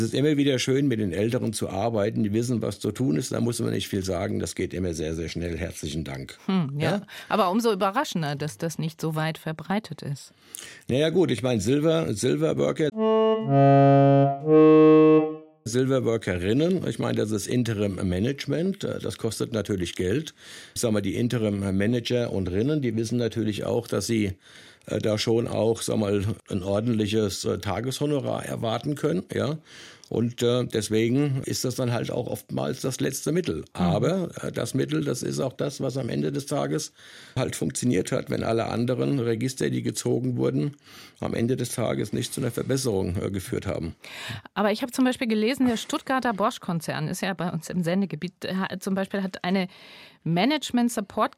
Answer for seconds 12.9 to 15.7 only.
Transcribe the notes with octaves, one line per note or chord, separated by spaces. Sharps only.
A3
C#3
D#3